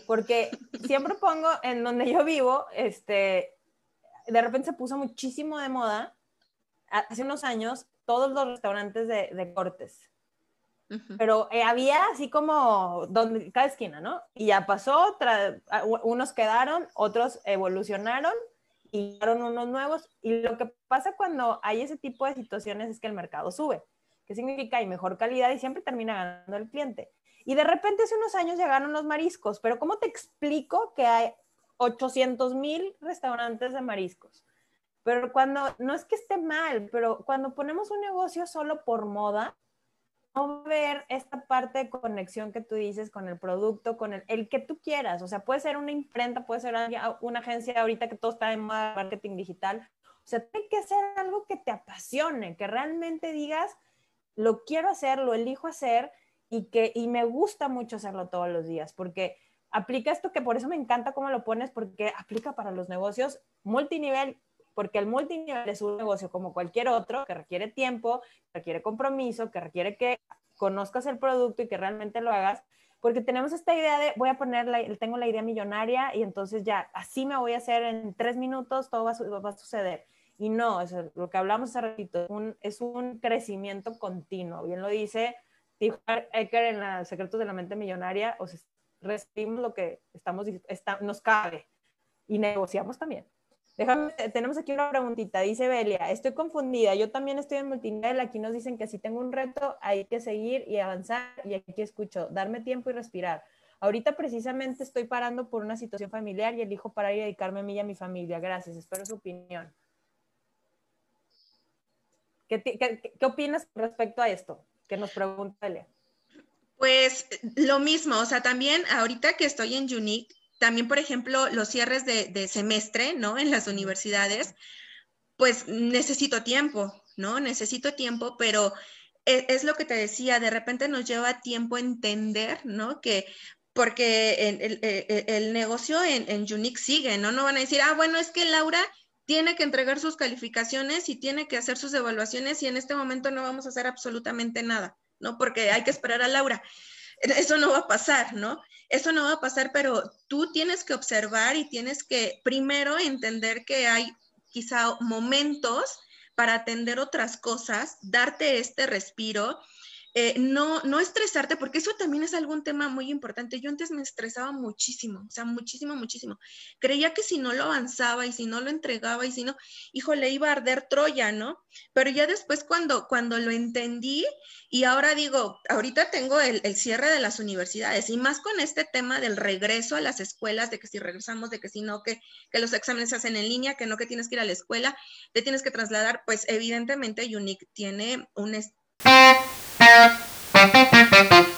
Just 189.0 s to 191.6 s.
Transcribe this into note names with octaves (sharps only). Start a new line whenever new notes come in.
C4
A#3
G3
C4
A#3
G3
F3